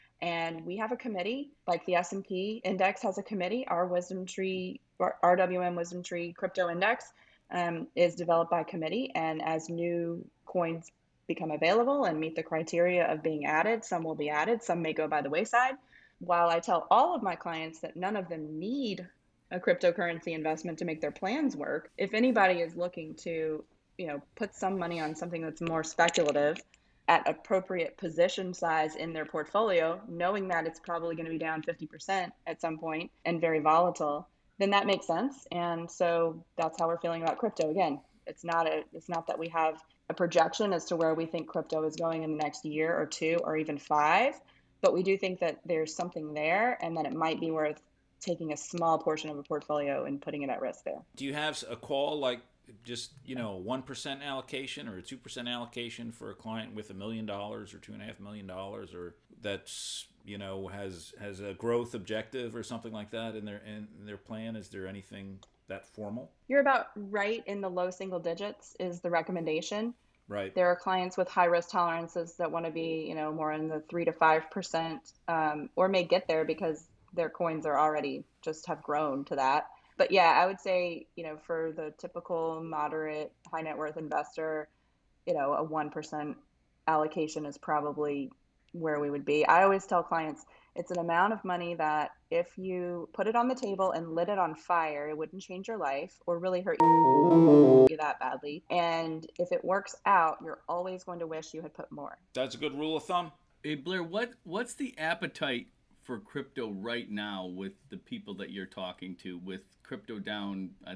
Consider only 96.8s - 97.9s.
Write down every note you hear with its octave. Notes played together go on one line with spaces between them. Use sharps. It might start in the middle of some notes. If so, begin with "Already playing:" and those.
Already playing: E3 A#4
C3
D3
F3
E3
D3
C3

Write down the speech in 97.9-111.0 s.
you that badly. And if it works out, you're always going to wish you had put more. That's a good rule of thumb. Hey Blair, what what's the appetite for crypto right now with the people that you're talking to with crypto down i